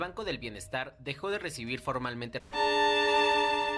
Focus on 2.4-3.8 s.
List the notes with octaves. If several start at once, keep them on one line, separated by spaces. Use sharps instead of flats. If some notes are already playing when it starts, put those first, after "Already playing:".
D4 G#4 A5 A#5